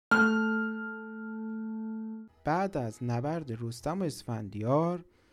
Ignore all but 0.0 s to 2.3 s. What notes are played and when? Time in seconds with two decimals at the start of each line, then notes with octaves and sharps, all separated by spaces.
0.11 A3 F6